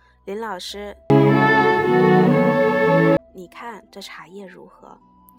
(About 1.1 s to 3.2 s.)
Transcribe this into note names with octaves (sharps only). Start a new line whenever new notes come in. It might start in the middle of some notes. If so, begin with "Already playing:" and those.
Already playing: C#3 G#3 C#4 E4 G#4
F#4 A4
D#3 F#3 B3 F#4 A4
A4 C#5
E3 G#3 C#4 E4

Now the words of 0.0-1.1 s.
：“林老师，